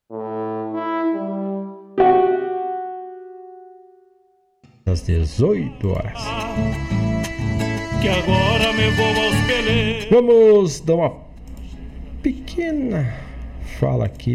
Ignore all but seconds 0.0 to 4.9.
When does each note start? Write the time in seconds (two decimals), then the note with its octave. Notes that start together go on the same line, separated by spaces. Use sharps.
0.11 A2
0.72 E4
1.14 G3
1.98 F#4 G4